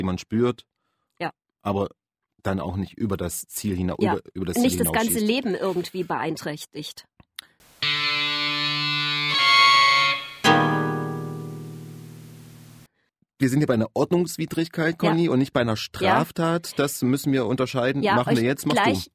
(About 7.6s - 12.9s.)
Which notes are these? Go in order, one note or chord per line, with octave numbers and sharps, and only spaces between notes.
D3
C#5 F5 C#6
A#2 D#3 G3 B3 G4 G#4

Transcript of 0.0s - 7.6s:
man spürt. Ja. Aber dann auch nicht über das Ziel hinaus, ja, über, über das Ziel Nicht das ganze Leben irgendwie beeinträchtigt